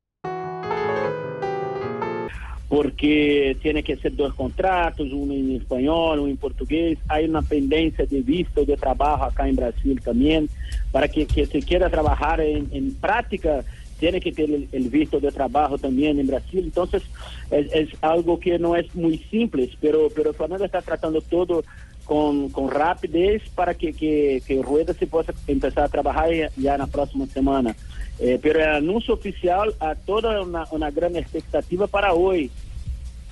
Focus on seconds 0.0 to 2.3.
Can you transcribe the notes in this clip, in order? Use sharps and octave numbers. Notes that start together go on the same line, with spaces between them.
E3 F#4
E3
A2 G#4
A4
G#4
A2
C#5
C5
D#3 B4
C3
F#3 G4
C3
G4
A#2 G#4
F3 A4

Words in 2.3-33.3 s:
porque tiene que ser dos contratos, uno en español, uno en portugués. Hay una pendencia de visto de trabajo acá en Brasil también, para que, que se quiera trabajar en, práctica tiene que ter el, visto de trabajo también en Brasil. Entonces, es, es algo que no es muy simple, pero, pero Flamengo está tratando todo con, con rapidez para que, que, que Rueda se pueda empezar a trabajar ya, la próxima semana. Eh, pero el anuncio oficial a toda una, una gran expectativa para hoy.